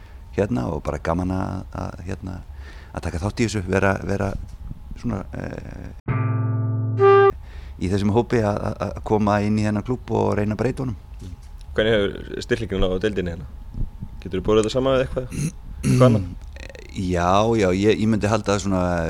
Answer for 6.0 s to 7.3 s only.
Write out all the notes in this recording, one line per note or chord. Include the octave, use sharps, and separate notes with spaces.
A2 C3
G4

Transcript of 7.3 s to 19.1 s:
í þessum hópi að koma inn í hennar klúb og reyna breytunum. Hvernig hefur styrklingin á deildinni hérna? Getur þú búið þetta saman eða eitthvað? Hvað annan? Já, já, ég, ég myndi halda að svona